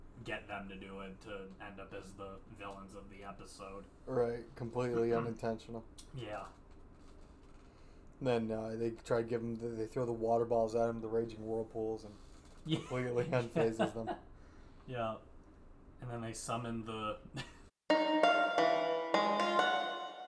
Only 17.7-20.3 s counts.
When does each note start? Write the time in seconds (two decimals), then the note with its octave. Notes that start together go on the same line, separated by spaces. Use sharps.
17.90 D#4
18.23 F5
18.58 E3
19.14 G#3
19.40 F4
19.59 F#5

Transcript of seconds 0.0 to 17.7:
get them to do it to end up as the villains of the episode. Right, completely unintentional. Yeah. And then uh, they try to give them. The, they throw the water balls at him, the raging whirlpools, and Yeah. completely unfazes them. Yeah. And then they summon the